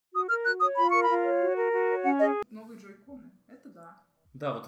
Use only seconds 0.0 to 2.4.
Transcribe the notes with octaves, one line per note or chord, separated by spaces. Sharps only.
F#4 D#6
A#4 F6
F#4 F#6
C#5 D#6
F4 B5
A#4 C#6
B5
F4
C#5
F#4
A#4
F#4
C#5
C#4 F#5
G#4 D#5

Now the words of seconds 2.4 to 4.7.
новые джойконы. Это да. да, вот